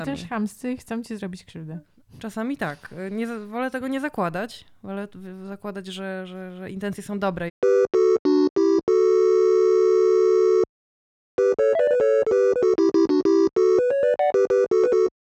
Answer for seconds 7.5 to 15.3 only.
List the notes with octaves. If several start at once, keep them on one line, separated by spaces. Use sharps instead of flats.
G4 B4
F#4 A4
D4 F#4
E4 G4
F#4 A4
G4 B4
A4 C#5
E5
B4 D5
B4
A4 C#5
A4
G4 B4
B4
F#4 A4
E4 G4
E4 G4
D4 F#4
E4 G4
F#4 A4
B4
C#5
B4 D5
D5 F#5
G4 B4
G4 B4
F#4 A4
B4
F#4 A4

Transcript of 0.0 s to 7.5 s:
też chamscy i chcą ci zrobić krzywdę. Czasami tak. Nie, wolę tego nie zakładać. Wolę zakładać, że, że, że, intencje są dobre,